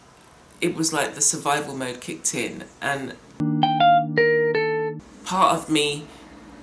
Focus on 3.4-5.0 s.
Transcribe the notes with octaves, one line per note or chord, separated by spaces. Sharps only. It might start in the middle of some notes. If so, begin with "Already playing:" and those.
Already playing: D#3 A#3 D4
G5
F5
A#4
A4